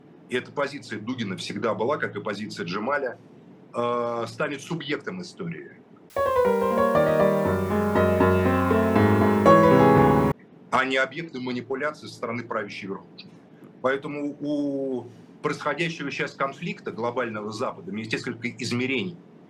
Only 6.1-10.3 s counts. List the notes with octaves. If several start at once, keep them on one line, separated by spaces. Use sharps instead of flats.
C#5
C5
B4
G3 A#4
C5
A#3
C#5
D#3 D5
D#5
G3 D5
F#2
G#3
F#2 D#5
F#2
C4
A3
G#2
G#2
E3 C#5
B4
C3
G#4
D2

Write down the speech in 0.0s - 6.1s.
и эта позиция Дугина всегда была, как и позиция Джемаля, э, станет субъектом истории,